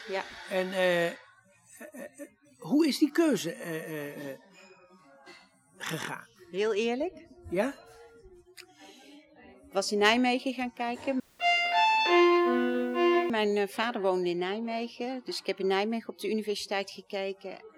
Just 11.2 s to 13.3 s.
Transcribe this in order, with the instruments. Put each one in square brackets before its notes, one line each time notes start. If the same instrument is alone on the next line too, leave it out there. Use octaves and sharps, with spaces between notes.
[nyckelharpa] F5
A5
F4
B3
F4